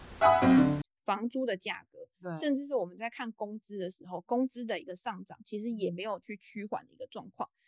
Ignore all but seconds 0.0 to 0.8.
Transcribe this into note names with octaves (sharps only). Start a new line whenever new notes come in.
E5 F#5 G#5 B5 D#6
B1 C4
D3